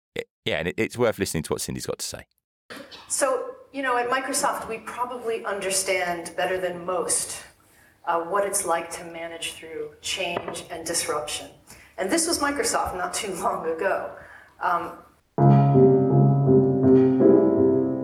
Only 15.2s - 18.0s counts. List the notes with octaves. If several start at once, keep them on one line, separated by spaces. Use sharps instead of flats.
C#2
C3 G3
C#2
C3 G3
C3
G3 C4 E4 G#4
C3